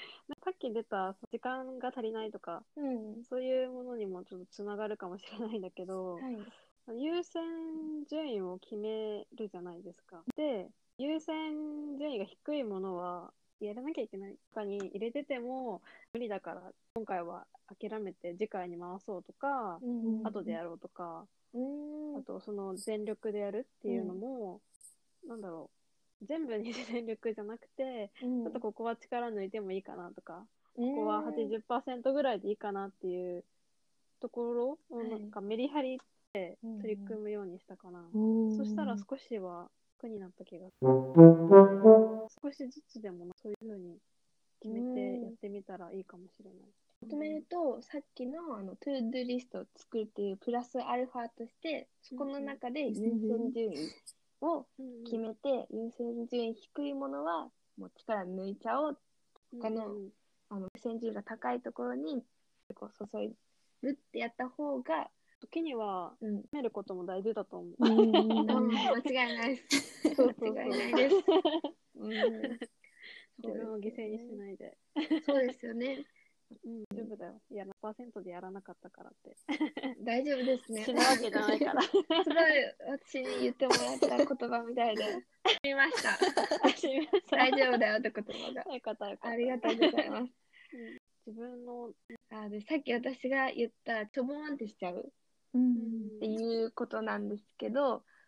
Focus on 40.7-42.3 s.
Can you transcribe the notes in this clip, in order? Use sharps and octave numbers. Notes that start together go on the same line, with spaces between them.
C3
E3
G3
A3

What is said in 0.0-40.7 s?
さっき出た時間が足りないとか、うん。そういうものにもちょっとつながるかもしれないんだけど、はい。優先順位を決めるじゃないですか。で、優先順位が低いものは、やらなきゃいけない。中に入れてても無理だから、今回は諦めて次回に回そうとか、うん後でやろうとか、うん。あとその全力でやるっていうのも、なんだろう、全部に全力じゃなくて、うんちょっとここは力抜いてもいいかなとか、こここは80%ぐらいでいいかなっていう ところをはいなんかメリハリでうん取り組むようにしたかな。おーそしたら少しは楽になった気が。